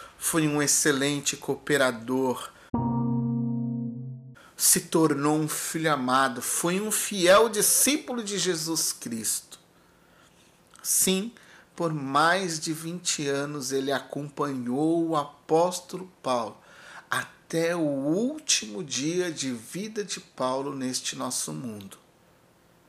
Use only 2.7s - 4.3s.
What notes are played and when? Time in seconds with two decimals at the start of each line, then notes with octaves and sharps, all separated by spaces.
2.74 C3 A#3